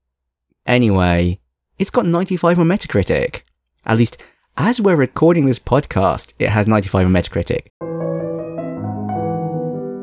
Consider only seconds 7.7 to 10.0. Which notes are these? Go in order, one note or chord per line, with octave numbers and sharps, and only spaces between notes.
E3 C5
E3 C#5
E3 D5
E3 D#5
C4 E5
G#2
F#5
G#3
F#5
E3
D#3
B3
G3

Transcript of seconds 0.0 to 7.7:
Anyway, it's got 95 on Metacritic. At least as we're recording this podcast, it has 95 on Metacritic.